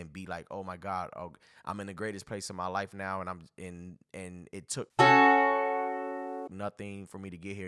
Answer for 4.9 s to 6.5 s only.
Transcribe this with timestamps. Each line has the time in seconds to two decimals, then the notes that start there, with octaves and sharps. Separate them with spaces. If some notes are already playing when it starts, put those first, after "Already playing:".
4.99 C#4 F#4 A4